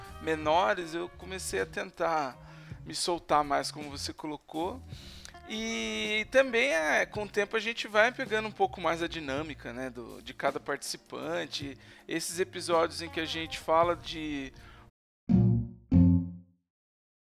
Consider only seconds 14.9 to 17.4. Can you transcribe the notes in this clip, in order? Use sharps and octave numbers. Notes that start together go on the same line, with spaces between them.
C2 A#2 F#3 A#3
F#2 F3 C4